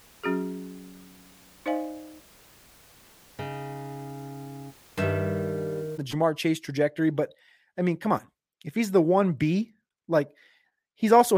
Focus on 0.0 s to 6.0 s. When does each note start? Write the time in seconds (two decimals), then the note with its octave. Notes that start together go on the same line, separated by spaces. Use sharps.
0.24 F#3 C#4 F#4 G#4
1.66 D#4 C5 D5 D#5 F5 G#5
3.39 C#3 D#4
4.97 G2 D#3 G3 E5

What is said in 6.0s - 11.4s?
the Ja'Marr Chase trajectory, but I mean, come on. If he's the 1B, like he's also